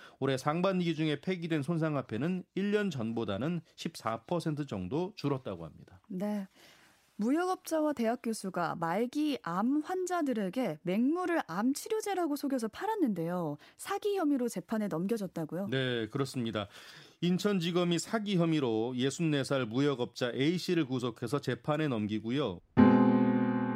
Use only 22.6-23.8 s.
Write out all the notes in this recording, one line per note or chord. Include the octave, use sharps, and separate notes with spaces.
B2 G#3 C4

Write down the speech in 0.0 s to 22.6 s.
올해 상반기 중에 폐기된 손상화폐는 1년 전보다는 14% 정도 줄었다고 합니다. 네. 무역업자와 대학 교수가 말기 암 환자들에게 맹물을 암 치료제라고 속여서 팔았는데요. 사기 혐의로 재판에 넘겨졌다고요? 네, 그렇습니다. 인천지검이 사기 혐의로 64살 무역업자 A씨를 구속해서 재판에 넘기고요.